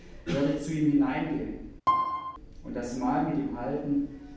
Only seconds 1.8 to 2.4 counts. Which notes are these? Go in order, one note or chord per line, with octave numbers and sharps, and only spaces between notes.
C6